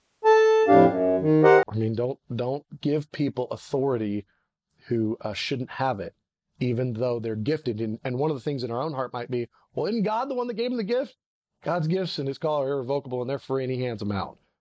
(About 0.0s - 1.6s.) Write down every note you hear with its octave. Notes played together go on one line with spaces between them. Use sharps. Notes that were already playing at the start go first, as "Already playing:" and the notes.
A4 A5
F2 A2 D4 G4 F5
F#2
D#3
G4 A#4 C5 D#5 F#5